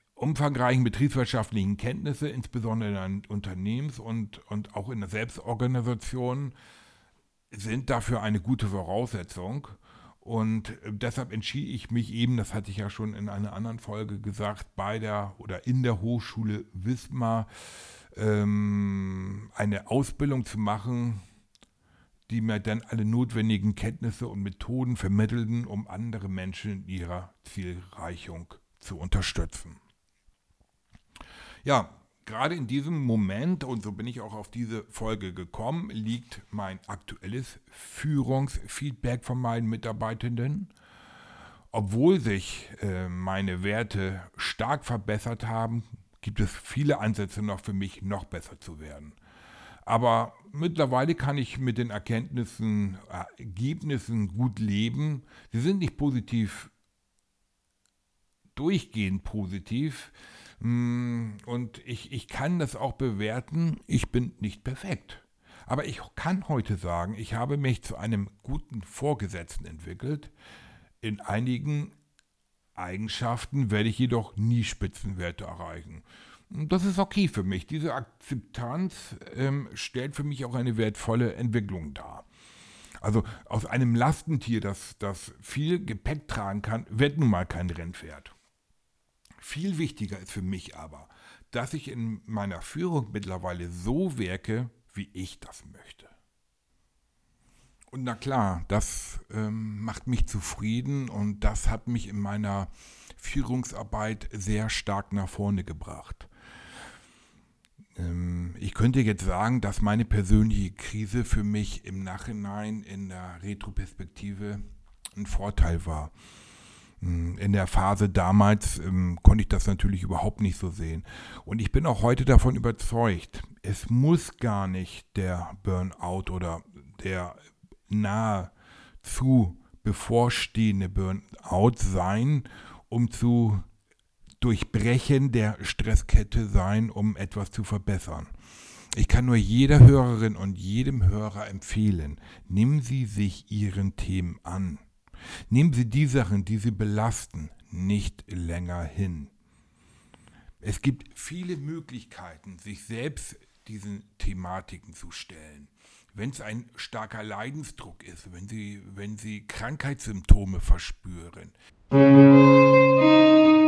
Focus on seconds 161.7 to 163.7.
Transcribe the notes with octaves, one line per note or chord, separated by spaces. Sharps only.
C#3
C5
D#4